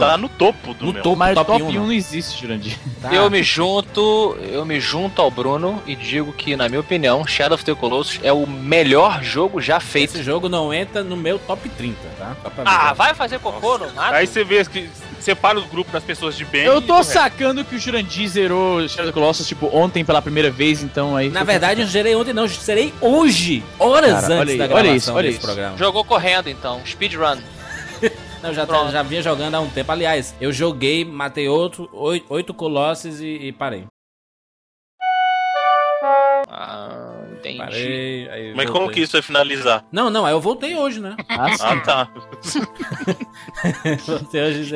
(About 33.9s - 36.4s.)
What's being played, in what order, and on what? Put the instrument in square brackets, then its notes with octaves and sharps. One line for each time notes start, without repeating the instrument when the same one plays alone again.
[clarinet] F#5
[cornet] D5
C#4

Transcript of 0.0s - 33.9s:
Tá no topo do No meu. topo. Mas Top top, 1 1 não. não existe, Jurandir. Tá. Eu me junto, eu me junto ao Bruno e digo que, na minha opinião, Shadow of the Colossus é o melhor jogo já feito. Esse jogo não entra no meu top 30, tá? Ah, vai fazer cocô no mato? Aí você vê que separa os grupos das pessoas de bem. Eu tô do resto. sacando que o Jurandir zerou Shadow Colossus, tipo, ontem pela primeira vez, então aí... Na verdade, eu não gerei ontem, não. Eu gerei hoje. Horas Cara, antes olha aí, da olha gravação isso, olha desse isso. programa. Jogou correndo, então. Speedrun. Não, eu já, Pronto. já vinha jogando há um tempo. Aliás, eu joguei, matei outro, oito, oito colossos e, e parei.